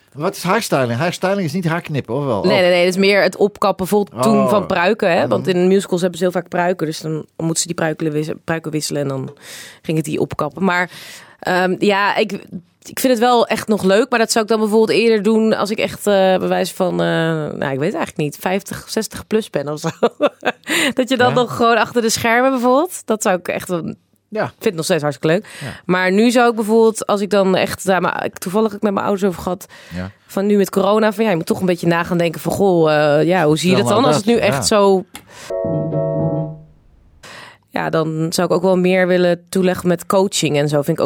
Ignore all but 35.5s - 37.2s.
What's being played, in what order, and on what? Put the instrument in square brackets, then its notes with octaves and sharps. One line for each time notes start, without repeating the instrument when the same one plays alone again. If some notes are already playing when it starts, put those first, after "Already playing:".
Already playing: [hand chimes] F#4 A#4 C#5 E5
[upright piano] E3
D#3
E3
[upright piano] D#3 [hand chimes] F#4 A#4 C#5 E5
[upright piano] D#3
E3
D#3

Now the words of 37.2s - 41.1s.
ja, dan zou ik ook wel meer willen toeleggen met coaching en zo, vind ik